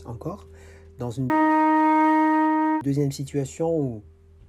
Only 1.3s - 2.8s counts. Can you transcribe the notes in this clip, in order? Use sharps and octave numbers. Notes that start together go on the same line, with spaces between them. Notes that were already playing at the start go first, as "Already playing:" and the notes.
Already playing: D#4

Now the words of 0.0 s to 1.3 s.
encore. Dans une